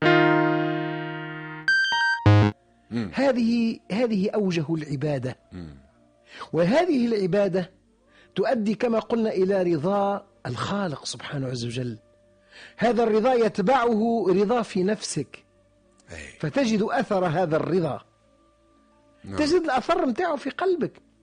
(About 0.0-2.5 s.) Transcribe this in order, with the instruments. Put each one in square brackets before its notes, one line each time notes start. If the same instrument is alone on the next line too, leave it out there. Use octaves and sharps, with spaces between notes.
[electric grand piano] D#3 D#4 F4
[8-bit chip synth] G6
[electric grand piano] A#5
[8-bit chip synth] G#2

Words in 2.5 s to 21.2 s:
هذه هذه أوجه العبادة. وهذه العبادة تؤدي كما قلنا إلى رضا الخالق سبحانه عز وجل. هذا الرضا يتبعه رضا في نفسك. أي. فتجد أثر هذا الرضا. نعم. تجد الأثر متاعه في قلبك.